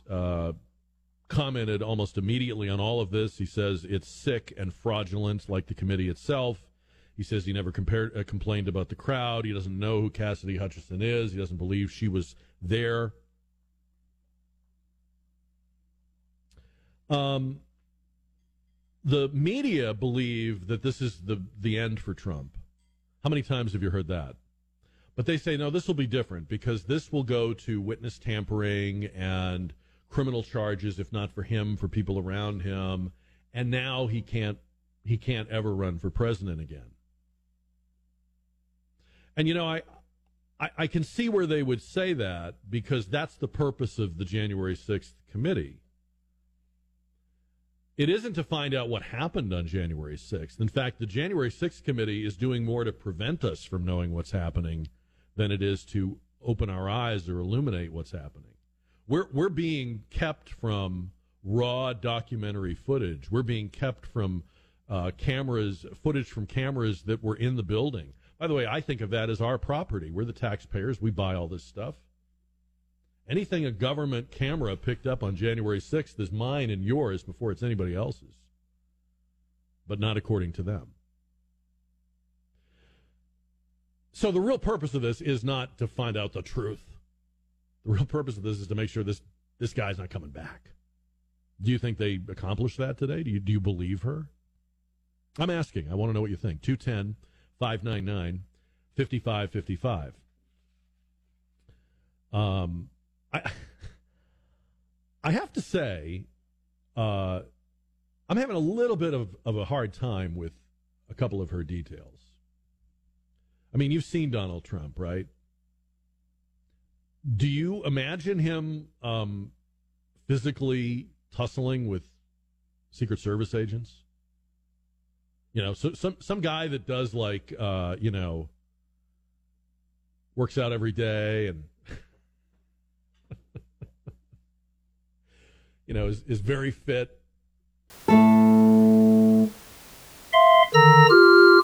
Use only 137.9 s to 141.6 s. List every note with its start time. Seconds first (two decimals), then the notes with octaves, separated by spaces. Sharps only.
138.08 A2 A3 A4
140.33 E5 F5 C6
140.74 D3 D#3 A#5 E6 A#6
141.10 F4 G4 F6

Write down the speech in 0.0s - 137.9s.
uh, commented almost immediately on all of this. He says it's sick and fraudulent, like the committee itself. He says he never compared, uh, complained about the crowd. He doesn't know who Cassidy Hutchinson is. He doesn't believe she was there. Um, the media believe that this is the the end for Trump. How many times have you heard that? But they say no, this will be different because this will go to witness tampering and criminal charges, if not for him, for people around him. And now he can't he can't ever run for president again. And you know, I, I, I can see where they would say that because that's the purpose of the January sixth committee. It isn't to find out what happened on January 6th. In fact, the January 6th committee is doing more to prevent us from knowing what's happening than it is to open our eyes or illuminate what's happening. We're we're being kept from raw documentary footage. We're being kept from uh, cameras, footage from cameras that were in the building. By the way, I think of that as our property. We're the taxpayers. We buy all this stuff. Anything a government camera picked up on January 6th is mine and yours before it's anybody else's. But not according to them. So the real purpose of this is not to find out the truth. The real purpose of this is to make sure this this guy's not coming back. Do you think they accomplished that today? Do you do you believe her? I'm asking. I want to know what you think. 210 599 5555. Um I I have to say uh I'm having a little bit of, of a hard time with a couple of her details. I mean, you've seen Donald Trump, right? Do you imagine him um, physically tussling with Secret Service agents? You know, so some some guy that does like uh, you know works out every day and you know is is very fit